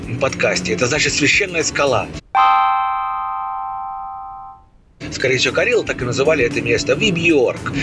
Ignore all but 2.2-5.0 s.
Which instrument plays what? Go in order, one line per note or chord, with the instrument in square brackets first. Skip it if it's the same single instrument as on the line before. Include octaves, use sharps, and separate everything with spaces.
[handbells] G5 A5 C6 D#6 E6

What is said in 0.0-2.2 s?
подкасте, это значит священная скала.